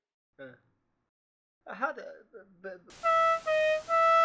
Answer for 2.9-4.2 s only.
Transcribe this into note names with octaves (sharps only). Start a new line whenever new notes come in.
E5
D#5
E5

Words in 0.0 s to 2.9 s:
إيه. هذا ب... ب...